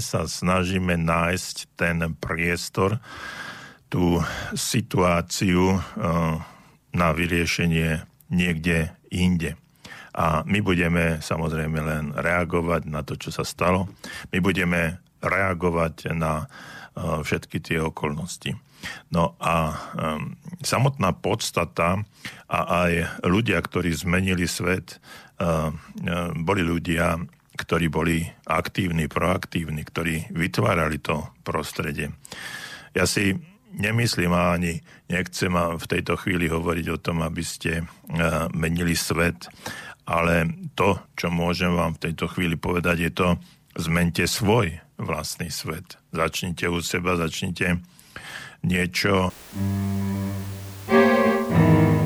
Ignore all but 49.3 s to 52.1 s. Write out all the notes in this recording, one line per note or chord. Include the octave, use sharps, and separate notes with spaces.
G2
A3 A#3 G4 C5 C#5
E2 G#2 D#3 E3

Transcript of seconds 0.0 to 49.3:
sa snažíme nájsť ten priestor, tú situáciu eh, na vyriešenie niekde inde. A my budeme samozrejme len reagovať na to, čo sa stalo. My budeme reagovať na eh, všetky tie okolnosti. No a um, samotná podstata a aj ľudia, ktorí zmenili svet, uh, boli ľudia, ktorí boli aktívni, proaktívni, ktorí vytvárali to prostredie. Ja si nemyslím a ani nechcem v tejto chvíli hovoriť o tom, aby ste e, menili svet, ale to, čo môžem vám v tejto chvíli povedať, je to, zmente svoj vlastný svet. Začnite u seba, začnite niečo